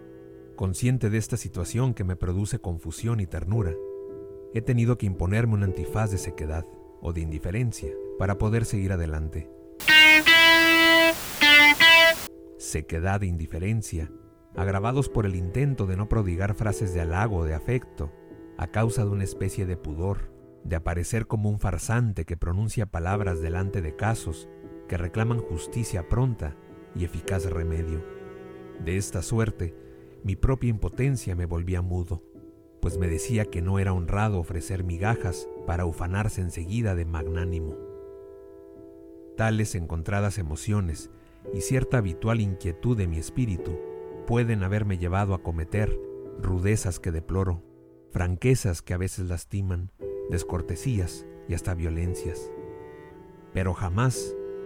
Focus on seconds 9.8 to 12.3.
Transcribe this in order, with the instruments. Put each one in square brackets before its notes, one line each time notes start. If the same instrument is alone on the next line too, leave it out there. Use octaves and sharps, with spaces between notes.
[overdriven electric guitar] D#4
E4
D4
E4